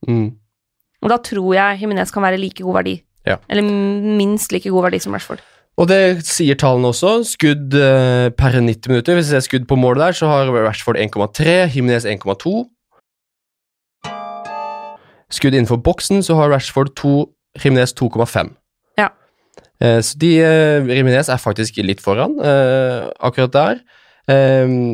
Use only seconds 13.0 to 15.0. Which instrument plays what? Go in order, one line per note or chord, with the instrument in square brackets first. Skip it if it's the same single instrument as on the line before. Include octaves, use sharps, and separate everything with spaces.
[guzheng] G#3 A#3 B5 [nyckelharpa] D6
[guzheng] G#4 [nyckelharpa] D5 A5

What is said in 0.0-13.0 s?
Mm. Og da tror jeg Jiminez kan være like god verdi. Ja. Eller minst like god verdi som Rashford. Og det sier tallene også. Skudd eh, per 90 minutter. Hvis vi ser skudd på målet der, så har Rashford 1,3, Jimenez 1,2.